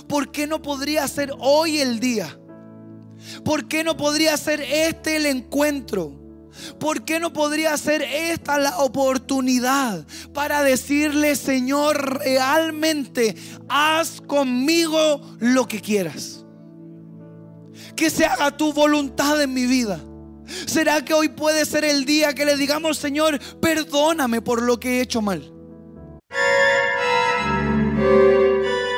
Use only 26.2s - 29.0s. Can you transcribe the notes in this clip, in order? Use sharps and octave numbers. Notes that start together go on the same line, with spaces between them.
B4 C#5 F5 A#5 G#6 A6
B4 F5 G#5 A#5 E6
D2 G3
B3 G4 C5 C#5
B4 B5 A6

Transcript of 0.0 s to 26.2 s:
¿por qué no podría ser hoy el día? ¿Por qué no podría ser este el encuentro? ¿Por qué no podría ser esta la oportunidad para decirle, Señor, realmente haz conmigo lo que quieras? Que se haga tu voluntad en mi vida. ¿Será que hoy puede ser el día que le digamos, Señor, perdóname por lo que he hecho mal?